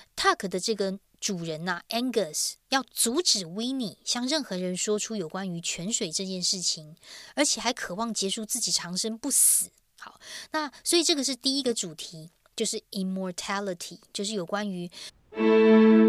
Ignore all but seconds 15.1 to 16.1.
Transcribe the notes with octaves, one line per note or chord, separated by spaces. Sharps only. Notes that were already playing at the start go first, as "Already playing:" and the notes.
A3 E4 A4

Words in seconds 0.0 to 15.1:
，Tuck 的这个主人呐，Angus 要阻止 Winnie 向任何人说出有关于泉水这件事情，而且还渴望结束自己长生不死。好，那所以这个是第一个主题，就是 immortality，就是有关于